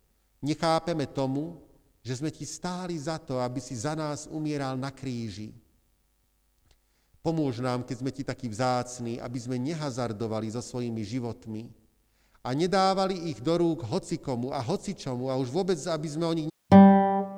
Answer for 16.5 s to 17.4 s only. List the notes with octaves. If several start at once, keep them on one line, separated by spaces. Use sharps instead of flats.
G3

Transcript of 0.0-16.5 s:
Nechápeme tomu, že sme Ti stáli za to, aby si za nás umieral na kríži. Pomôž nám, keď sme Ti takí vzácni, aby sme nehazardovali so svojimi životmi, a nedávali ich do rúk hocikomu a hocičomu a už vôbec, aby sme o nich